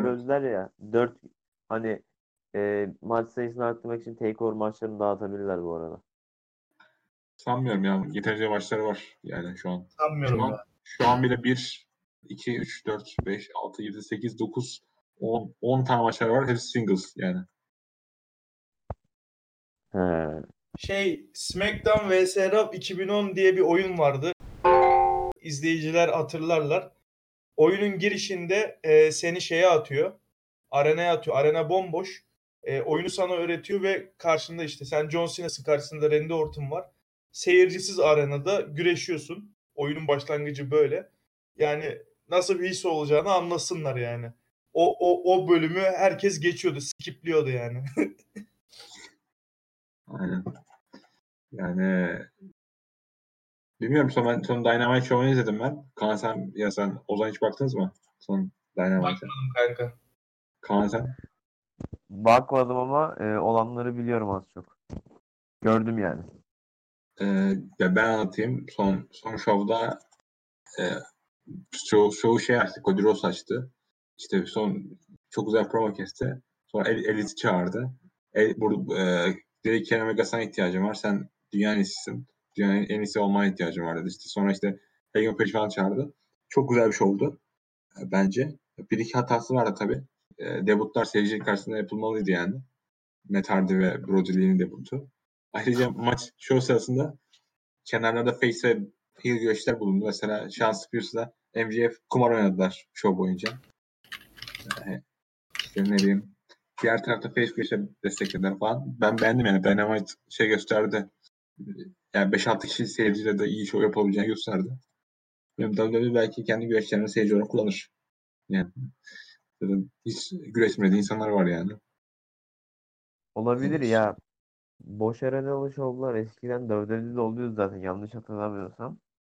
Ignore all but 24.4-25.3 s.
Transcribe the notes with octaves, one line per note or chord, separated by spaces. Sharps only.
F#4 A4 C5 A5
G5
F#5
G5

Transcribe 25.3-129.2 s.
İzleyiciler hatırlarlar. Oyunun girişinde e, seni şeye atıyor. Arenaya atıyor. Arena bomboş. E, oyunu sana öğretiyor ve karşında işte sen John Cena'sın karşısında Randy Orton var. Seyircisiz arenada güreşiyorsun. Oyunun başlangıcı böyle. Yani nasıl bir his olacağını anlasınlar yani. O, o, o bölümü herkes geçiyordu. Skipliyordu yani. Aynen. Yani bilmiyorum son, ben, son Dynamite Show'unu izledim ben. Kaan sen ya sen Ozan hiç baktınız mı? Son Dynamite'a. Bakmadım kanka. Kaan sen? Bakmadım ama e, olanları biliyorum az çok. Gördüm yani. Ee, ya ben anlatayım. Son son şovda e, show, show şey açtı. Cody Rhodes açtı. İşte son çok güzel promo kesti. Sonra El, Elit'i çağırdı. El, burada, e, dedi ki Omega sana ihtiyacım var. Sen dünyanın iyisisin. Dünyanın en iyisi olmaya ihtiyacım var dedi. İşte sonra işte Hagen Page falan çağırdı. Çok güzel bir şey oldu. E, bence. Bir iki hatası vardı tabii. E, debutlar seyirci karşısında yapılmalıydı yani. Matt Hardy ve Brody Lee'nin debutu. Ayrıca maç show sırasında kenarlarda face ve heel güreşler bulundu. Mesela Sean Spears'la MJF kumar oynadılar show boyunca. Yani, işte ne bileyim diğer tarafta face güreşe desteklediler falan. Ben beğendim yani. Dynamite şey gösterdi. Yani 5-6 kişi seyirciyle de iyi show yapabileceğini gösterdi. Benim WWE belki kendi güreşlerini seyirci olarak kullanır. Yani hiç güreşmediği insanlar var yani. Olabilir ya. Boş arenalı şovlar eskiden WWE'de oluyordu zaten yanlış hatırlamıyorsam.